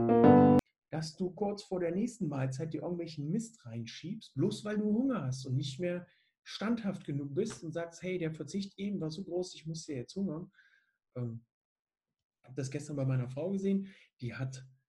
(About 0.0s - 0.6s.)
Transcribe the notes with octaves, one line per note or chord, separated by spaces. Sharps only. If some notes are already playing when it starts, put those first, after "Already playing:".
Already playing: A#2
A#3
G2 D3 B3